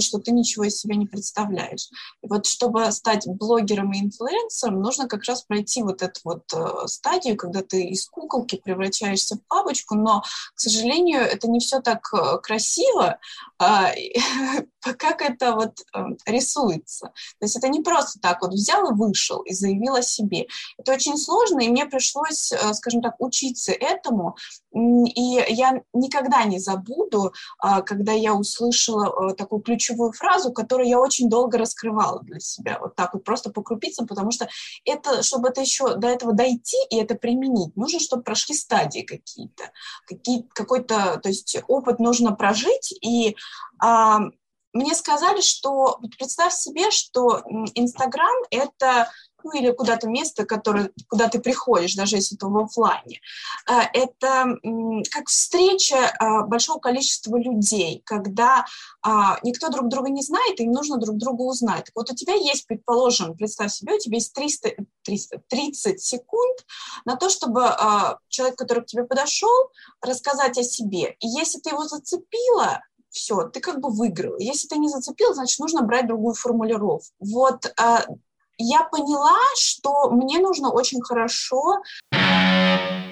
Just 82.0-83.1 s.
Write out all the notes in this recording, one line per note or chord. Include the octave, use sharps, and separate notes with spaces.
C#2 F#2